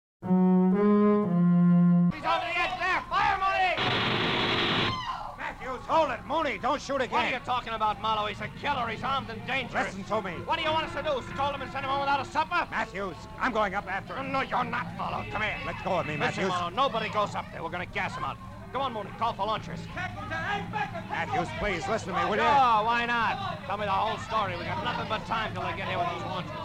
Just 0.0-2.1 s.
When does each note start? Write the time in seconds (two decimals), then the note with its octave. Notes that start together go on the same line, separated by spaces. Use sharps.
0.24 F#3
0.75 G#3
1.27 F3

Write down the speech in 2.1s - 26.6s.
He's over the edge there. Fire, Mooney! Matthews, hold it. Mooney, don't shoot again. What are you talking about, Marlowe? He's a killer. He's armed and dangerous. Listen to me. What do you want us to do? Scold him and send him home without a supper? Matthews, I'm going up after him. no, you're not, Marlowe. Come here. Let's go of me, Listen, Matthews. Marlowe, nobody goes up there. We're going to gas him out. Come on, Mooney. Call for launchers. Check, Lieutenant. Hey, Becker, take Matthews, please, listen to me, will you? Sure, why not? Tell me the whole story. We got nothing but time till they get here with those launchers.